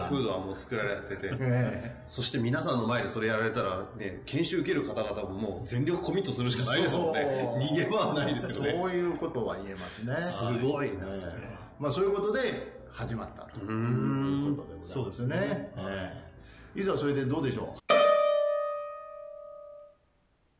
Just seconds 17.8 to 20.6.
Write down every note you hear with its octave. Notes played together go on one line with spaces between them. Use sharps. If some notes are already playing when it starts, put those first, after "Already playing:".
D5 D#5